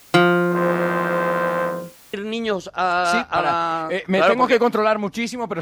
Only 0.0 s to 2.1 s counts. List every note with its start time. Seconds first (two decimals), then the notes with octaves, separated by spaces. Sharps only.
0.14 F3
0.52 G#1 E2 C5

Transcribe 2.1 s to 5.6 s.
ir niños a, Sí, a la- eh, me Claro, tengo porque que controlar muchísimo, pero